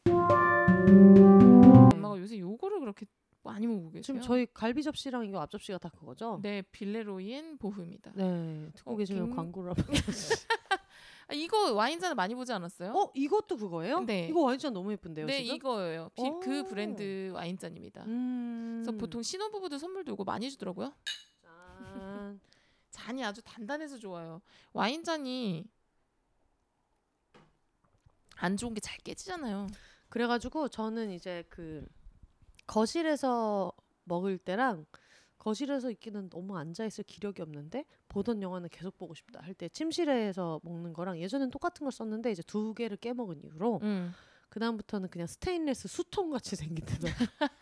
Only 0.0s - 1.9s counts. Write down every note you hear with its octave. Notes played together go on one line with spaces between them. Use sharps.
F4
D5
F#3
G3
G4
B3
C4
B2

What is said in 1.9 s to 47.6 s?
엄마가 요새 요거를 그렇게 많이 먹고 계세요. 지금 저희 갈비 접시랑 이거 앞 접시가 다 그거죠? 네 빌레로이엔 보흐입니다. 네, 듣고 어, 계시면 굉- 광고를. 아, 이거 와인잔 많이 보지 않았어요? 어, 이것도 그거예요? 네. 이거 와인잔 너무 예쁜데요, 네 지금? 이거예요. 비- 오. 그 브랜드 와인잔입니다. 음. 그래서 보통 신혼부부들 선물도 이거 많이 주더라고요. 짠. 잔이 아주 단단해서 좋아요. 와인잔이 안 좋은 게 잘 깨지잖아요. 그래가지고 저는 이제 그 거실에서 먹을 때랑 거실에서 있기는 너무 앉아 있을 기력이 없는데 보던 영화는 계속 보고 싶다 할 때 침실에서 먹는 거랑 예전엔 똑같은 걸 썼는데 이제 두 개를 깨먹은 이후로 음. 그 다음부터는 그냥 스테인레스 수통 같이 생긴 데다